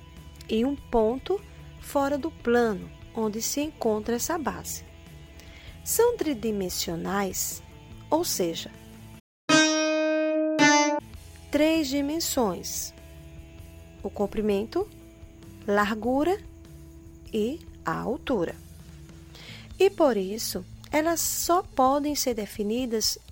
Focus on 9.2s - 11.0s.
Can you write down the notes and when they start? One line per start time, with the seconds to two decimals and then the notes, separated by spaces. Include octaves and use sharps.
9.49 D#4
10.59 D4